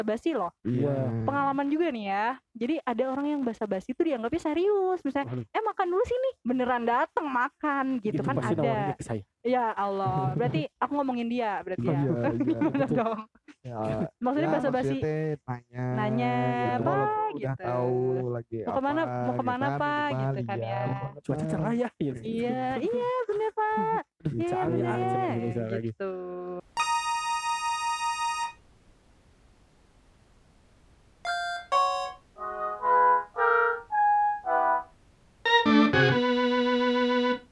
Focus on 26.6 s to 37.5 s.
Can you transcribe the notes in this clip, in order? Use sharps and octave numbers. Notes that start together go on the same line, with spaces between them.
A#5 D#6
F5 F6 G6
C#5 F#5 C6 C#6
G#3 F#4 D#5
G#3 F4 B4
A4 A#4 F5 G5 D6
G#5
B3 E4 G4 B4 F#5
A#4 A#5
A3 D4
C3 F#4 G#4
B3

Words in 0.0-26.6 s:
basi loh Iya. pengalaman juga nih ya. Jadi ada orang yang basa-basi itu dianggapnya serius. Misalnya, Waduh. eh makan dulu sini. Beneran datang makan gitu itu kan pasti ada. nawarinnya ke saya Ya Allah. Berarti aku ngomongin dia berarti ya. Iya, iya. Gimana betul. dong? Ya, Maksudnya ya, maksudnya teh nanya Nanya, gitu. udah gitu. tahu lagi Mau kemana- apa, mau ke mana, gitu Pak? minimal, Gitu kan iya, ya. cuaca cerah ya gitu. Iya, iya bener Pak. Iya, lagi gitu.